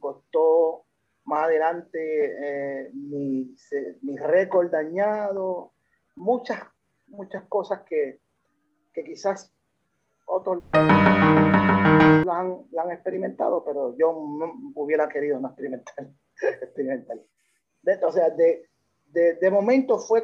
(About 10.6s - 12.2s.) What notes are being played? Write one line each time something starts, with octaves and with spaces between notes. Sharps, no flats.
D#3 D#5
G2
G2
D#3
G2
G2
G2
D#3
D#3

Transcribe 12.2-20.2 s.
la han, la han, experimentado, pero yo no hubiera querido no experimentar. experimentar. De, o sea, de, de, de, momento fue